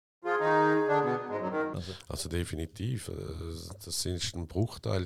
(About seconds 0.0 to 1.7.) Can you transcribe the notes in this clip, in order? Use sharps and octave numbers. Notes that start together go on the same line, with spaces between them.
F3 F4 G#4
D#3 D#4
D3 D4
B2 B3
G#2 G#3
F#2 F#3
D#3 A#4